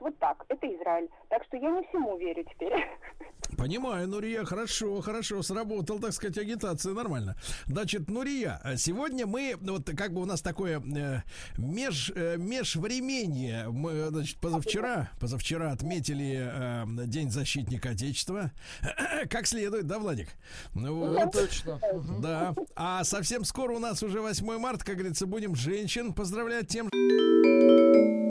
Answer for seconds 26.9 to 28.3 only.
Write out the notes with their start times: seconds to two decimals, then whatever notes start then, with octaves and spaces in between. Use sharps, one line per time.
26.92 B3 G4
27.10 A4
27.19 E4
27.44 B3 C#5
27.61 C#5
27.69 E4
27.78 C#5
27.94 A3 D5